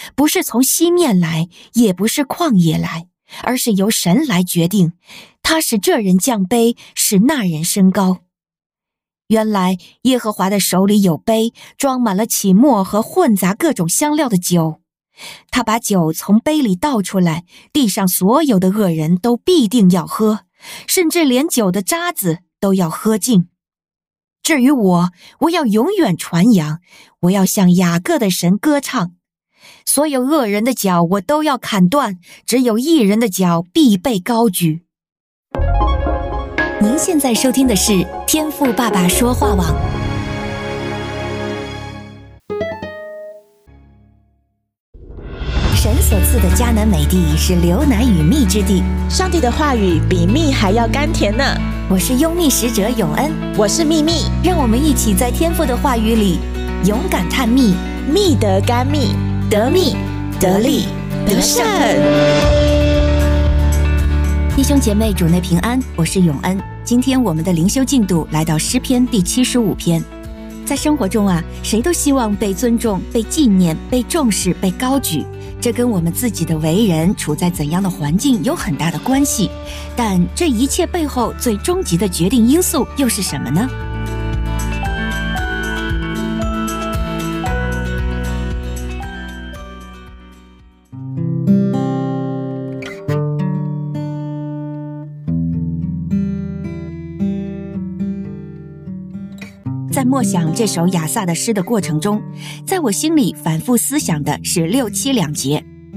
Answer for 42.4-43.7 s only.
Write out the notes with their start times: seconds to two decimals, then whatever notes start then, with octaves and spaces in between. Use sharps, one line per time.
42.50 G#4
42.61 E5
42.71 A5
42.82 D#5